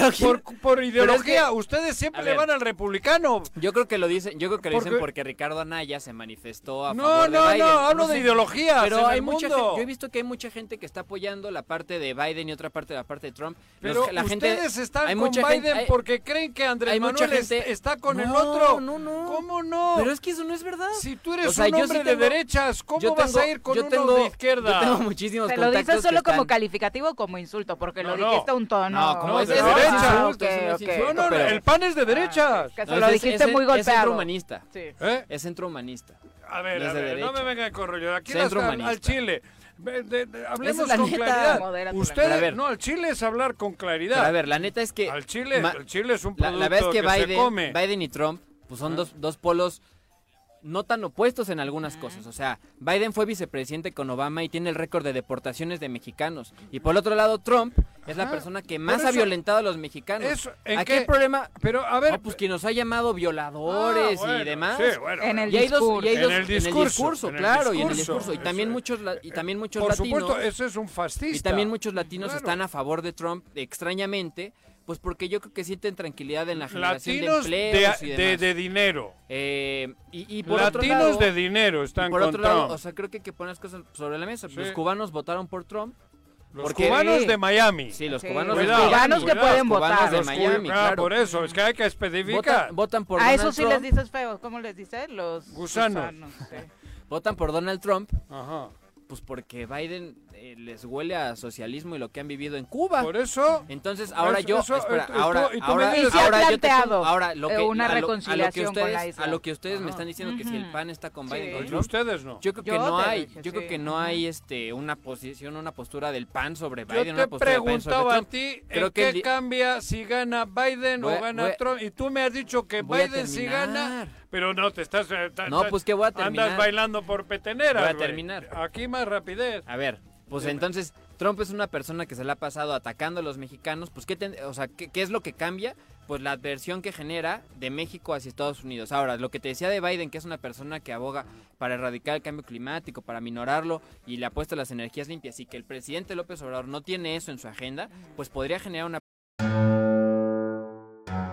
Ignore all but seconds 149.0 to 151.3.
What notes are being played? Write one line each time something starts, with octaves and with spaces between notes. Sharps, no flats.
A2
F#2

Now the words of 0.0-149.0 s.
por, por ideología. Ustedes siempre le van al republicano. Yo creo que lo dicen, yo creo que lo dicen porque Ricardo Anaya se manifestó a favor de Biden. Hablo de ideología. Pero hay mucha gente, yo he visto que hay mucha gente que está apoyando la parte de Biden y otra parte de la parte de Trump. Pero la ustedes están hay con mucha Biden porque creen que Andrés Manuel está con el otro. No, no, ¿Cómo no? Pero es que eso no es verdad. Si tú eres un hombre de derechas, ¿cómo vas a ir con uno tengo, de izquierda? Yo tengo muchísimos ¿Te lo dices solo como calificativo o como insulto? Porque lo dijiste un tono. No, como es de derecha. No, no, el pan es de derechas. Que se lo dijiste muy golpeado. Es centro humanista. ¿Eh? Es centro humanista. A ver, a ver, no me venga con rollo. Aquí al Chile. hablemos con claridad. Ustedes, no, al Chile es hablar con claridad. a ver, la neta es que. Al Chile, Chile es un producto la, verdad es que, Biden, se come. Biden y Trump pues son dos, dos polos no tan opuestos en algunas cosas. O sea, Biden fue vicepresidente con Obama y tiene el récord de deportaciones de mexicanos. Y por otro lado, Trump es la persona que más ha violentado a los mexicanos. ¿en ¿A qué? problema? Pero a ver, pues quien nos ha llamado violadores ah, y demás. en, el discurso. en, el discurso, claro, y en el discurso. Y también muchos, y también muchos por latinos. Por supuesto, eso es un fascista. Y también muchos latinos están a favor de Trump, extrañamente, pues porque yo creo que sienten tranquilidad en la generación de empleos de, y demás. De, dinero. Eh, y, por Latinos otro lado, de dinero están por otro lado, o sea, creo que hay que poner las cosas sobre la mesa. Los cubanos votaron por Trump. Los cubanos de Miami. Sí, los cubanos, de Miami. cubanos que pueden votar. de Miami, ah, claro. por eso, es que hay que especificar. Votan, por A eso sí les dices feo. ¿Cómo les dices? Los gusanos. Votan por Donald Trump. Ajá pues porque Biden eh, les huele a socialismo y lo que han vivido en Cuba. Por eso. Entonces, ahora yo, espera, ahora, y ahora, ahora yo tengo, ahora lo que, una a lo, a que ustedes, con la isla. a lo que ustedes me están diciendo que si el PAN está con Biden, sí. con ustedes no. Yo creo que no hay, yo creo que no hay este una posición, una postura del PAN sobre Biden, yo te una postura preguntaba a ti creo que qué cambia si gana Biden o gana Trump y tú me has dicho que Biden si gana pero no, te estás... Eh, no, pues que voy a terminar. Andas bailando por petenera. Voy a terminar. Aquí más rapidez. A ver, pues entonces, Trump es una persona que se le ha pasado atacando a los mexicanos, pues ¿qué, o sea, ¿qué, es lo que cambia? Pues la adversión que genera de México hacia Estados Unidos. Ahora, lo que te decía de Biden, que es una persona que aboga para erradicar el cambio climático, para minorarlo y le apuesta a las energías limpias y que el presidente López Obrador no tiene eso en su agenda, pues podría generar una